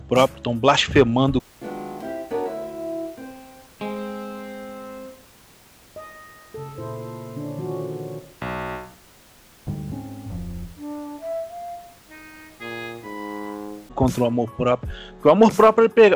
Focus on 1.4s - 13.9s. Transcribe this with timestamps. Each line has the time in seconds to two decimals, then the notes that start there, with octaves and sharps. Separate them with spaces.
1.61 D#3 F#3 G#3 B3 D4 F4
2.00 C4 E4 F4 G4
2.31 B3 D4 F#4 A#4 C#5 D#5
2.45 D2 E4
3.17 C4 C5
3.81 G#3 C4
5.96 D#5
6.54 C#3 A4
6.78 A#2 E4 C5
7.36 D3 C#4 D4
7.57 D#3 F3 C#4 F#4
8.42 B1
9.67 D2 G#2 D3 G3
9.91 G#2 C4 C#4
10.29 D1 F2 F3
10.77 D4
11.21 E5
11.49 F5
12.09 D#4
12.60 A#2 G#4
13.04 G#2 B5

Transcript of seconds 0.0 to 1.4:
próprio, estão blasfemando